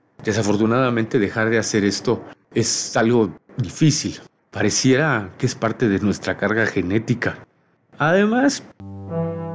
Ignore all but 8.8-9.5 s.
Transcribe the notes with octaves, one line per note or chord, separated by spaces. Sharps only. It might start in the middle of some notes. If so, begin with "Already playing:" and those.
Already playing: G2
E3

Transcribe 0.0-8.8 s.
desafortunadamente dejar de hacer esto es algo difícil. Pareciera que es parte de nuestra carga genética. Además,